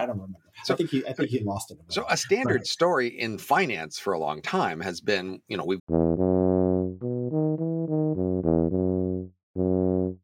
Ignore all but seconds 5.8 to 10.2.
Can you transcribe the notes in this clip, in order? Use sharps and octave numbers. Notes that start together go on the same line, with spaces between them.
E2
F#2
B2
D#3
E3
D#3
F#2
E2
F#2
F#2